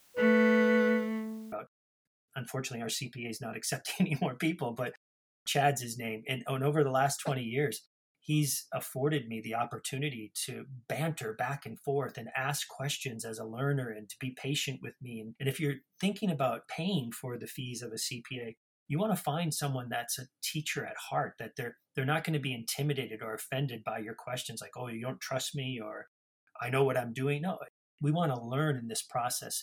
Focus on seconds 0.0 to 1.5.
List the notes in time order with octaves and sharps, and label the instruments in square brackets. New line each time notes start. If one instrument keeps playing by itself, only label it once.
[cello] A3 [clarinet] B4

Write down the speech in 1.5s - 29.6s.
out. Unfortunately, our CPA is not accepting any more people, but Chad's his name. And, and over the last 20 years, he's afforded me the opportunity to banter back and forth and ask questions as a learner and to be patient with me. And, if you're thinking about paying for the fees of a CPA, you want to find someone that's a teacher at heart that they're they're not going to be intimidated or offended by your questions like oh you don't trust me or i know what i'm doing no we want to learn in this process